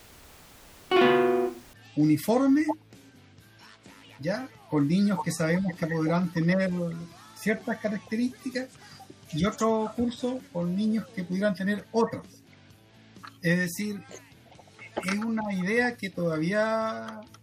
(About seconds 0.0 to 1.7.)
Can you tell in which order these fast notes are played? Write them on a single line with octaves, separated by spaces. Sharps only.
F#4 F4 B3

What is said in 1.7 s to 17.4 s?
uniforme, ya, con niños que sabemos que podrán tener ciertas características, y otro curso con niños que pudieran tener otras. Es decir, es una idea que todavía